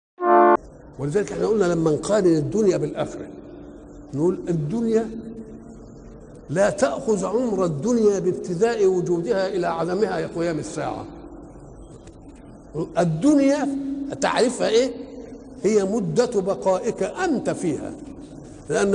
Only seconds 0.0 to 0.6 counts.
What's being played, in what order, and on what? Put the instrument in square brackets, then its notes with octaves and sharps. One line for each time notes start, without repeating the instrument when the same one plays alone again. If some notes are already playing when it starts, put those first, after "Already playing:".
[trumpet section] A3 D4 F4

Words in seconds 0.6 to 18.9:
ولذلك إحنا قلنا لما نقارن الدنيا بالآخرة نقول الدنيا لا تأخذ عمر الدنيا بابتداء وجودها إلى عدمها قيام الساعة. الدنيا تعرفها إيه؟ هي مدة بقائك أنت فيها. لأن